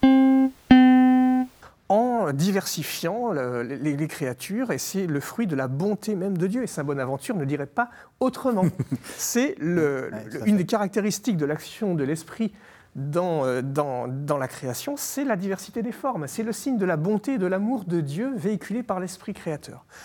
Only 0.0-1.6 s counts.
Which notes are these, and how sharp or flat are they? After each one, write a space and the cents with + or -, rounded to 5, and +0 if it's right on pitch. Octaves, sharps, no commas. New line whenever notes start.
C4 +25
C4 -40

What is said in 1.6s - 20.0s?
en diversifiant les, créatures, et c'est le fruit de la bonté même de Dieu. Et Saint Bonaventure ne dirait pas autrement. c'est une des caractéristiques de l'action de l'Esprit euh, dans, la création, c'est la diversité des formes. C'est le signe de la bonté et de l'amour de Dieu véhiculé par l'Esprit créateur.